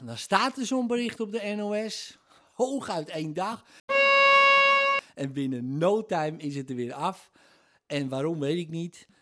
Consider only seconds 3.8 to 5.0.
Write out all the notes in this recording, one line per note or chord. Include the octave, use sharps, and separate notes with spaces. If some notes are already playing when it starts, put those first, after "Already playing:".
C#5